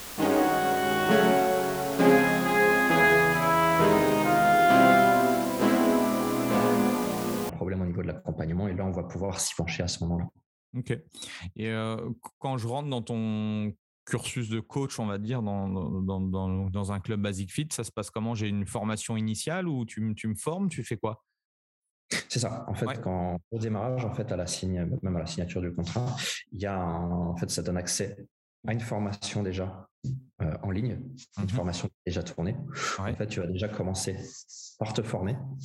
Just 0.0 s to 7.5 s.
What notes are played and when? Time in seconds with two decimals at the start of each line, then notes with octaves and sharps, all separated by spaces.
0.18 G2 D#3 G#3 C#4 F#4
1.08 C#3 F#3 A3 C#4
1.98 C#3 F3 G#3 C4 G#4
2.45 G#4
2.89 E2 C#3 E3 G#4
3.34 E4
3.79 E2 C3 D#3 G#3 D#4
4.24 F4
4.70 B2 G3 C4 E4
5.59 B2 G#3 C4 D4 E4
6.50 A#2 F3 G#3 B3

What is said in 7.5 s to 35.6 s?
a un problème au niveau de l'accompagnement et là on va pouvoir s'y pencher à ce moment-là. Ok. Et euh, quand je rentre dans ton cursus de coach, on va dire, dans, dans, dans, dans un club Basic Fit, ça se passe comment? J'ai une formation initiale ou tu, tu me formes? Tu fais quoi? C'est ça. En fait, quand au démarrage, en fait, à la signe, même à la signature du contrat, il y a en fait, ça donne accès à une formation déjà euh, en ligne, une mhm. formation déjà tournée. En fait, tu vas déjà commencer par te former.